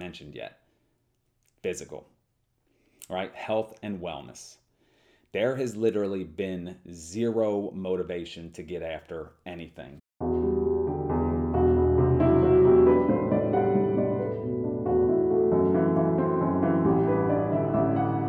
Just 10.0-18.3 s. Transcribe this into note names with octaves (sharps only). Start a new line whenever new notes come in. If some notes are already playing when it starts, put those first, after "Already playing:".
E2 F#4
G3
G3
D3 G4
E2
E2
E1 F#4
E1
C3
F#3 E4
F#3 F#4
E1 G4
D4 B4
A2 C5
A2 D5
G3 F#5
A2
A2 D5
A3 B4
B2
D4
E2 F#4
E2 E4
A3 F#4
F#2
E3
E3
C4
F#2
E3
A1 G4
G2 B4
G2 D5
D3 E5
A1 E5
D3 F#5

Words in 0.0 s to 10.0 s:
mentioned yet. Physical. Right? Health and wellness. There has literally been zero motivation to get after anything.